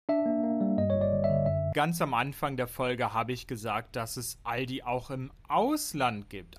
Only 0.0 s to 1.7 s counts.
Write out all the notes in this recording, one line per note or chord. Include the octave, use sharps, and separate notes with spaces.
D4 E5
A#3
A#3
G3
G2 D#5
C#5
G1
D5
G1
E5
D3
F#2 E5